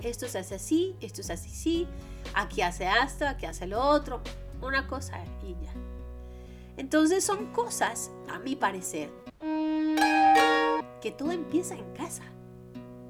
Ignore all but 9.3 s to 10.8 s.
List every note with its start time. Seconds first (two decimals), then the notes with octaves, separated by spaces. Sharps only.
9.42 D#4
9.97 G5 G#5
10.35 A#4 C#5 F6